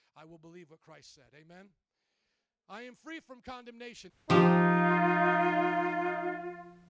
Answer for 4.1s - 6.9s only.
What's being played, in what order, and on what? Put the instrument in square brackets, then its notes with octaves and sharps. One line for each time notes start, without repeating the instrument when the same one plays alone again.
[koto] F3 G4 [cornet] D#4 [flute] F4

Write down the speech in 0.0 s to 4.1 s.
I will believe what Christ said. Amen. I am free from condemnation.